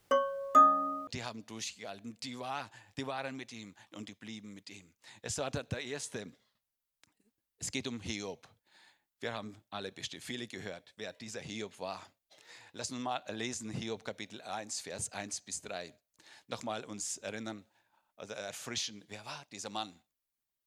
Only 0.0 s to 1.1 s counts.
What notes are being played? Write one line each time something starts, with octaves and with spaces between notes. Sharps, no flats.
C#5 C#6
C#4 D#5 D#6